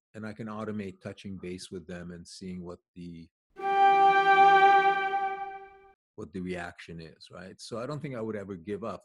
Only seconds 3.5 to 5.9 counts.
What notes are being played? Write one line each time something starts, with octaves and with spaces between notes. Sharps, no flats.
G4 G5